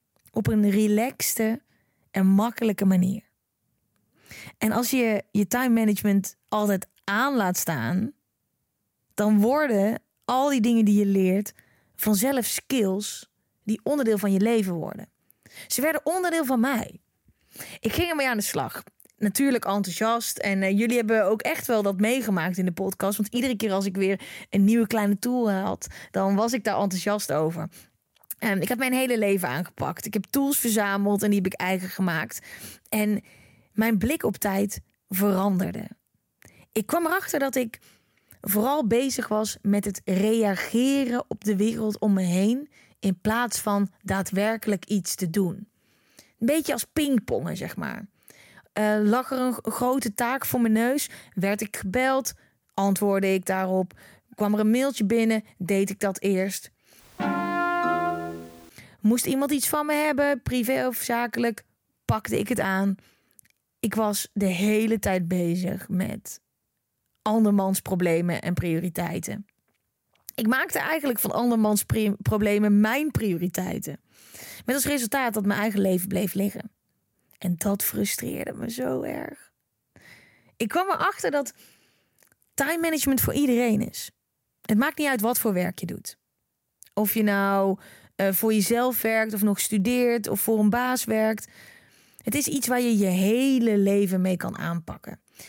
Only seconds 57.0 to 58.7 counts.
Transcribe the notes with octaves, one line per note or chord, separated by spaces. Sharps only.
D3 G3 C#4 D4 F4
E2 E6